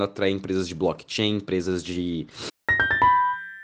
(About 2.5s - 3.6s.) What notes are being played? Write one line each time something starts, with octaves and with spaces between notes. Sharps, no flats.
A#6
G6
A6
B5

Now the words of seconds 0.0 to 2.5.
atrair empresas de blockchain, empresas de